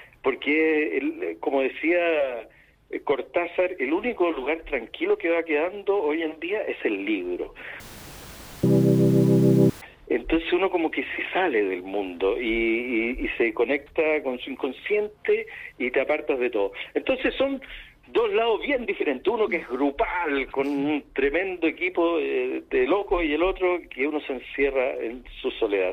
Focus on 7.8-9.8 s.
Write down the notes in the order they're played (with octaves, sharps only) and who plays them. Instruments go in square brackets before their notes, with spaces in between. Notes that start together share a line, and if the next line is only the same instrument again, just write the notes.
[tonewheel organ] C3 E3 G3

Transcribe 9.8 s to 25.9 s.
Entonces uno como que se sale del mundo y, y se conecta con su inconsciente y te apartas de todo. Entonces son dos lados bien diferentes, uno que es grupal, con un tremendo equipo de, locos, y el otro que uno se encierra en su soledad.